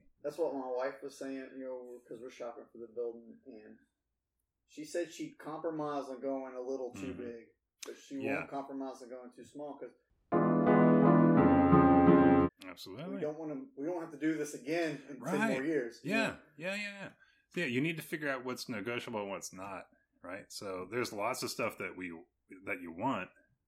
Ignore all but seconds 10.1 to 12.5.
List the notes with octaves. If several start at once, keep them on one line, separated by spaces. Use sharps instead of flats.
E3 G#3 B3 D4 F4
E3 G#3 B3 D4 F4
E3 G#3 B3 D4 F4
F2 C#3 F3
F2 C#3 F3
F2 C#3 F3